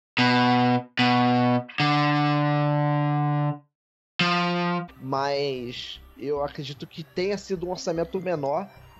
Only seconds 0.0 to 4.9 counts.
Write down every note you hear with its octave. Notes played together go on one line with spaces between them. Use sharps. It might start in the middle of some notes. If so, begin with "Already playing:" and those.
B2
B2
D3
F3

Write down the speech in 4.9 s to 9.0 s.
mas eu acredito que tenha sido um orçamento menor,